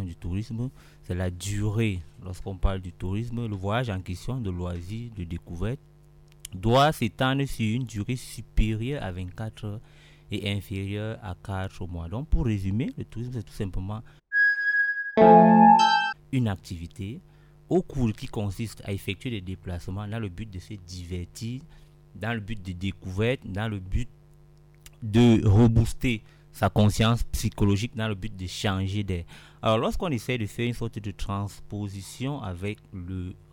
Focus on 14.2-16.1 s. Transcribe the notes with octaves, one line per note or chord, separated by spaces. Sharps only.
G#6
F3 A3 G#5 A5
E6 G6 E7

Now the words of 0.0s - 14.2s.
du tourisme, c'est la durée. Lorsqu'on parle du tourisme, le voyage en question de loisirs, de découverte, doit s'étendre sur une durée supérieure à 24 heures et inférieure à 4 mois. Donc pour résumer, le tourisme c'est tout simplement